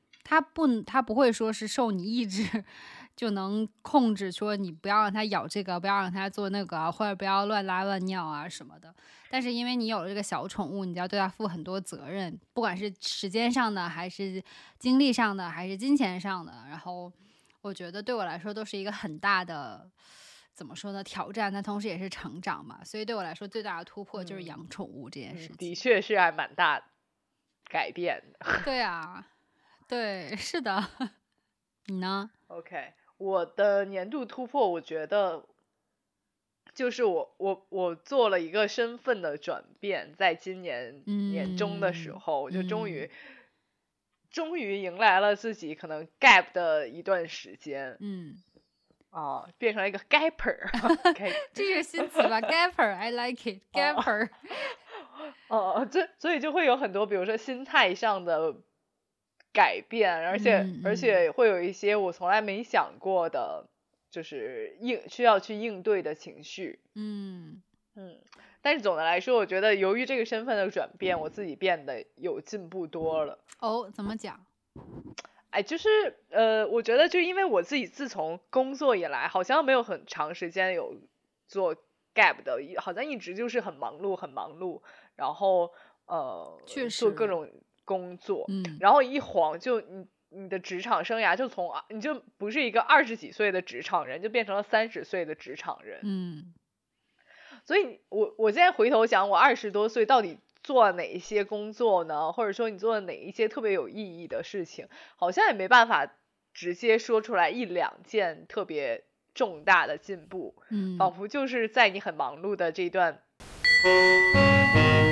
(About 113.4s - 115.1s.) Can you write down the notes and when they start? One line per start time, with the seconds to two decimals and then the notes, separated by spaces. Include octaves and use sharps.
113.65 B6
113.84 F#3
114.34 G2 A#2 C#4
114.75 G#1 G#2 B2 D#3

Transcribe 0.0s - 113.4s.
它不，它不会说是受你意志。就能控制说你不要让它咬这个，不要让它做那个，或者不要乱拉乱尿啊什么的。但是因为你有了这个小宠物，你就要对它负很多责任，不管是时间上的，还是精力上的，还是金钱上的。然后我觉得对我来说都是一个很大的，怎么说呢？挑战，但同时也是成长嘛。所以对我来说最大的突破就是养宠物这件事情。的确是还蛮大改变的。对啊，对，是的。你呢？OK。我的年度突破，我觉得就是我我我做了一个身份的转变，在今年年中的时候，我就终于 终于迎来了自己可能 gap 的一段时间。嗯，哦，变成了一个 gapper，这是新词吧？gapper，I like it，gapper。哦，这所以就会有很多，比如说心态上的。改变，而且而且会有一些我从来没想过的，就是应需要去应对的情绪。嗯嗯，但是总的来说，我觉得由于这个身份的转变，我自己变得有进步多了。哦，怎么讲？哎，就是呃，我觉得就因为我自己自从工作以来，好像没有很长时间有做 gap 的，好像一直就是很忙碌，很忙碌，然后呃，做各种。工作，嗯，然后一晃就你你的职场生涯就从你就不是一个二十几岁的职场人，就变成了三十岁的职场人，嗯，所以我我现在回头想，我二十多岁到底做了哪一些工作呢？或者说你做了哪一些特别有意义的事情？好像也没办法直接说出来一两件特别重大的进步，嗯，仿佛就是在你很忙碌的这段